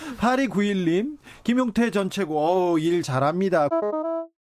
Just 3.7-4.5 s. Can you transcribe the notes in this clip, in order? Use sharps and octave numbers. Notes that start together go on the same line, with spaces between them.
E4
G#3
D#4
E4